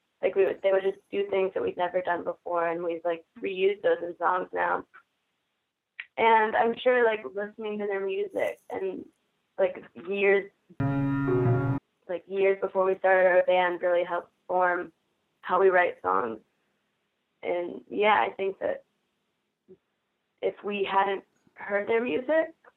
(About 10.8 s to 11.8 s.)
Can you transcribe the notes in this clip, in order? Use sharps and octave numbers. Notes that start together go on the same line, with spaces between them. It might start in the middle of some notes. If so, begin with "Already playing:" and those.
Already playing: C#3
B2
C#3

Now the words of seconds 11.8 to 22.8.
like years before we started our band really helped form how we write songs and yeah, I think that if we hadn't heard their music,